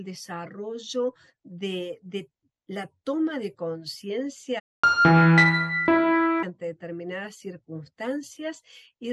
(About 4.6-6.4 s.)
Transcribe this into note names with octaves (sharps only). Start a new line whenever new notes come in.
F6
E3
B6
E4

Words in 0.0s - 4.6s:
desarrollo de, de la toma de conciencia